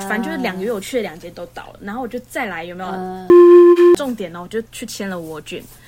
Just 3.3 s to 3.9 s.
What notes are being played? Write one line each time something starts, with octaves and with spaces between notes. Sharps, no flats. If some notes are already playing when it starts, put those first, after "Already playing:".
Already playing: F4
F4